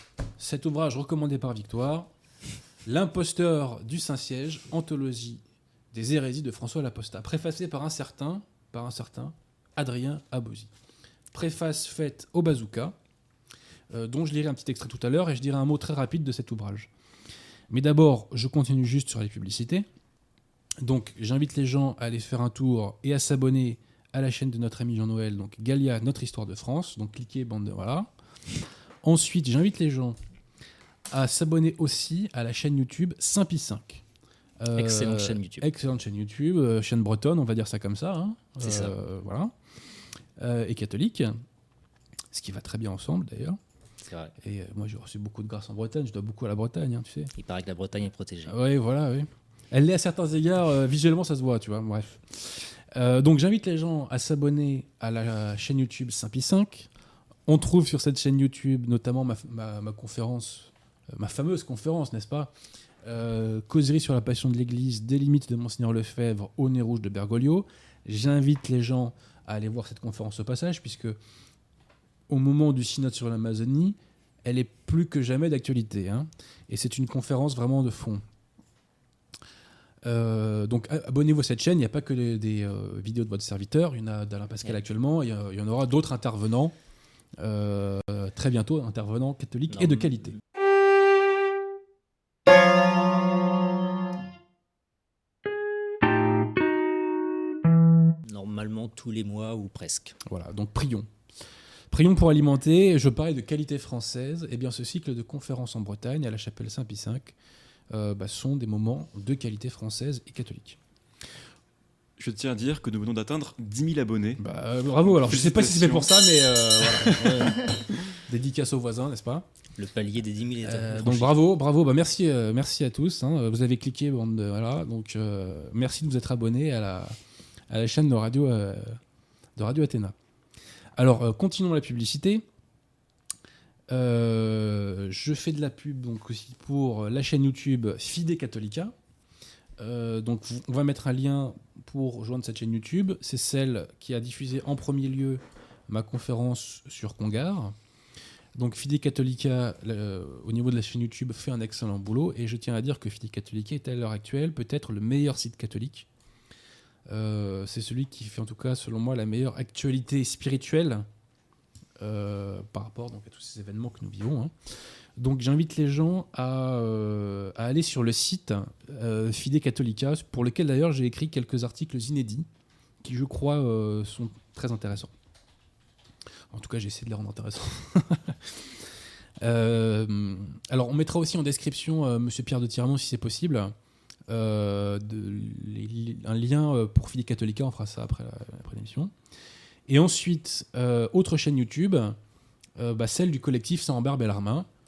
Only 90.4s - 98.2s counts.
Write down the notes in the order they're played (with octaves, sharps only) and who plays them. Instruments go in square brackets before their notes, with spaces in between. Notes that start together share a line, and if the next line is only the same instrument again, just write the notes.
[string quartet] G4
[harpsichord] F3 [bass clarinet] F#3 [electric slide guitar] F4 [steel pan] C#5
[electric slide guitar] G#4
A2 D#4 F4 G4 G5 A5
D#4 F#4
E3